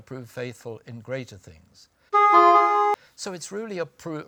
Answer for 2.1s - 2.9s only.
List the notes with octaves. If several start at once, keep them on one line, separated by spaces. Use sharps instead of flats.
G#4
F4
G#4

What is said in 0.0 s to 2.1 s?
prove faithful in greater things.